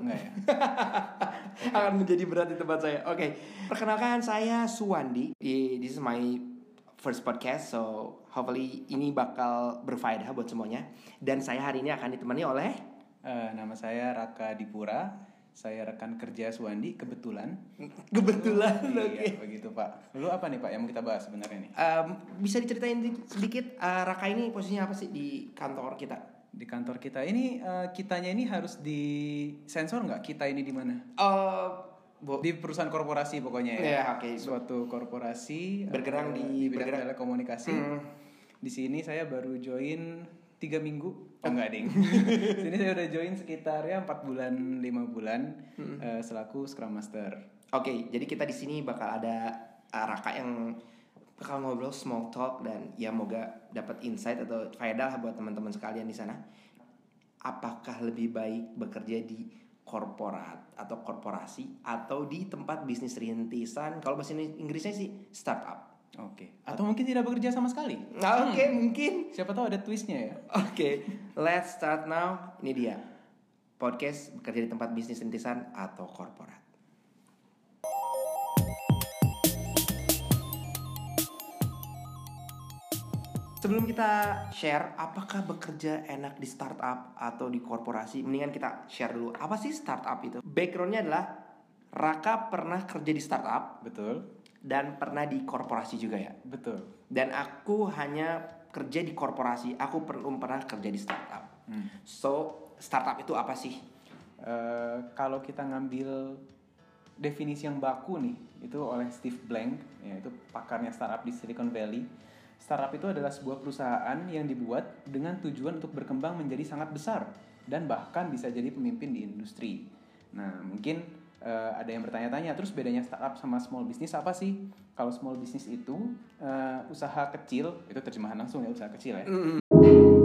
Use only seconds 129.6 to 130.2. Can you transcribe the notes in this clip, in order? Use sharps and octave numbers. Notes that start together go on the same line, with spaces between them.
F2 C#3 F3 G#3 D#4